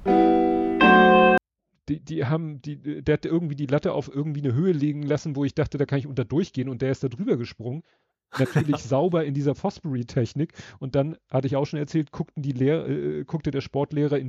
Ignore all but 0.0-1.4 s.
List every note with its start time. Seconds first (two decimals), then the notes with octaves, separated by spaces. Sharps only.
0.05 G3 B3 E4
0.80 F#3 A3 D4 F#4 C5